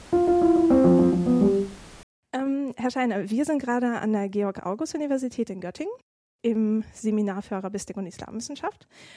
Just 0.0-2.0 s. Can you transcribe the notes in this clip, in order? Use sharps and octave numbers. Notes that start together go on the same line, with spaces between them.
F4
F4
E4
E4
C4
F3
F3
F3
B3
G3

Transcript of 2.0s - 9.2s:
Ähm, Herr Scheiner, wir sind gerade an der Georg-August-Universität in Göttingen im Seminar für Arabistik und Islamwissenschaft.